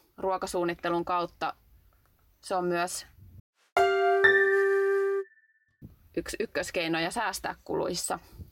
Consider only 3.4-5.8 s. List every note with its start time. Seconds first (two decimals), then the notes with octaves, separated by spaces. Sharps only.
3.77 G4 F5
4.24 A6 A#6